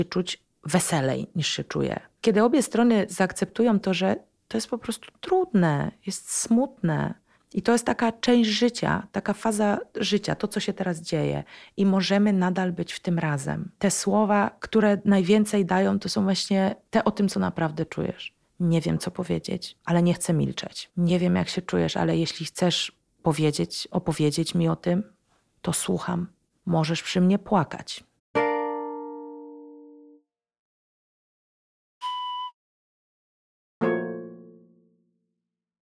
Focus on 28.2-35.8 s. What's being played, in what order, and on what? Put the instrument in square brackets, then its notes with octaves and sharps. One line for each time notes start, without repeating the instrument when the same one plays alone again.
[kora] D4 A#4 D5 F5
[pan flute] B5
[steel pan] F3 A3 A#3 F#4 C5 C#5